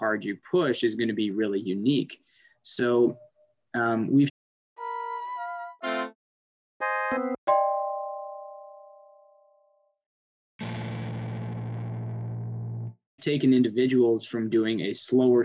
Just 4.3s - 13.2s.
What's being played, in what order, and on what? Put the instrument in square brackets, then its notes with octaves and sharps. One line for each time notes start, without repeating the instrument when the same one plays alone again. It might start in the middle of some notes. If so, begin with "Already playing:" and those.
[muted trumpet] A#4 [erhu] B5
[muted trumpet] F5
[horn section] A3 C4 F4 [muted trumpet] E5
[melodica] C5 D#5 G#5
[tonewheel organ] B3 C4
[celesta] D5 D#5 G5 C6
[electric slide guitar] A#2 F3 A3